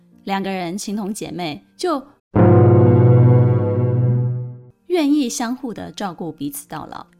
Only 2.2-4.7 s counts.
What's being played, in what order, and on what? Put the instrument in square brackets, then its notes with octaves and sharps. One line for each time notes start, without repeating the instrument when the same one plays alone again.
[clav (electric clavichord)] G#2 F3 [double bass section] B2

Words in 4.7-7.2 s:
愿意相互的照顾彼此到老。